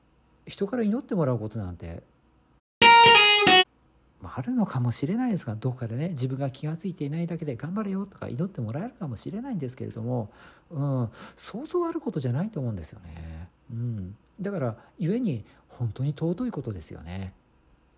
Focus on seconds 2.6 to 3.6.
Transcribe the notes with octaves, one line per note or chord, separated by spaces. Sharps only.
A#4
A#4
G#4
F#4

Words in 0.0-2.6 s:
人から祈ってもらうことなんて